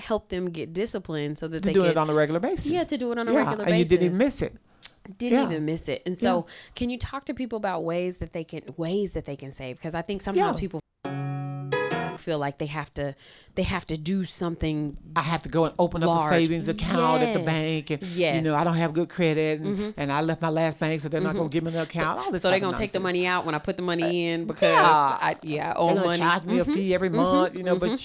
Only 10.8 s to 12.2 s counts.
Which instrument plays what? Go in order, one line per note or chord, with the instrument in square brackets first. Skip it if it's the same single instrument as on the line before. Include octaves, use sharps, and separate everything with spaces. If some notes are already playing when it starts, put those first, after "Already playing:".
[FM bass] C#3 [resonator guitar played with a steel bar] F#3
[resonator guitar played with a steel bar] G#2 G#4 B4
E2 F#3 A#3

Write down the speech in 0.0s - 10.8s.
helped them get disciplined so that To they do could it on a regular basis. yeah to do it on a yeah, regular and basis you didn't miss it. Didn't Yeah. even miss it. And so, can you talk to people about ways that they can ways that they can save? Because I think sometimes Yeah. people